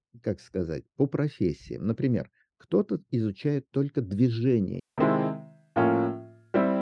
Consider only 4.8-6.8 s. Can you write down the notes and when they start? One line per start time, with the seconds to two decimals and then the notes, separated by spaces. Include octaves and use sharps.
4.98 C3 D#3 G#3 C4 E4
5.76 A2 F3 A#3 C#4 F4
6.54 G3 C4 E4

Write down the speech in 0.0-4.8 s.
как сказать, по профессиям. Например, кто-то изучает только движение